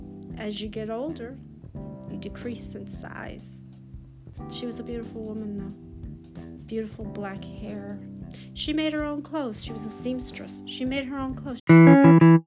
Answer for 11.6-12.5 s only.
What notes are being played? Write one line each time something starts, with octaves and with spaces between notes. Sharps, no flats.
E3
C#4
E3
E3